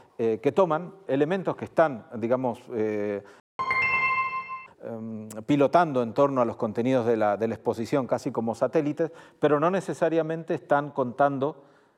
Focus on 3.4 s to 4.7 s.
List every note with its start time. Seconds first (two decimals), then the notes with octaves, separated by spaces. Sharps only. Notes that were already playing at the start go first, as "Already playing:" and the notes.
3.59 C6
3.71 C7
3.82 E7
3.93 C6